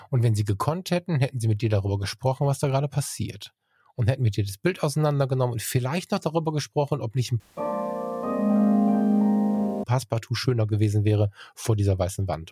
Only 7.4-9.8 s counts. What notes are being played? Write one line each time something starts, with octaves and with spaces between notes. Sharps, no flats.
F3 A#3 D4 F4 D5
A#2 G#3 C4 D#5
G5
F5
D#3 G#3 D4 F4 G5
A#5
G#2 G3 A#3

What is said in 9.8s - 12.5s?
Passepartout schöner gewesen wäre vor dieser weißen Wand.